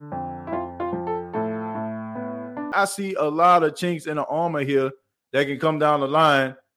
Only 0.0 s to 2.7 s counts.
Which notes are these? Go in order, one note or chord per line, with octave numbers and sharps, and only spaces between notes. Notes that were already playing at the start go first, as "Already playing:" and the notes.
Already playing: D3
F2
E4
F2 F4
F4
F3
A4
A2 A4
A2
B3
D4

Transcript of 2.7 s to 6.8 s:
I see a lot of chinks in the armor here that can come down the line